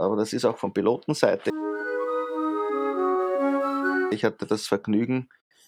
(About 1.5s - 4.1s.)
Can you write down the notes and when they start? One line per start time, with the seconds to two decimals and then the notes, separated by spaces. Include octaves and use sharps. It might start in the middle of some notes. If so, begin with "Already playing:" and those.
Already playing: D#4
1.61 G#4
1.72 F#6
1.82 B4
1.97 C#6
2.04 D#4 D#6
2.27 D#4
2.49 G#4
2.72 C#4
2.94 F#4
3.16 C#5
3.38 C#4 C#6
3.60 C#4 E6
3.82 F#4 F#6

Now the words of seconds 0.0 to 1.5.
Aber das ist auch von Pilotenseite.